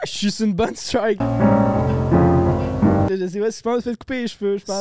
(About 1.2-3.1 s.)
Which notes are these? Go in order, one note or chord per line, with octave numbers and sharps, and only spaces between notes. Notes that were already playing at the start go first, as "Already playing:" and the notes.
Already playing: A#1 C#4
G#2 G3 C#4
F1
F2 C#3 F3
G#1
G2 D#3 G3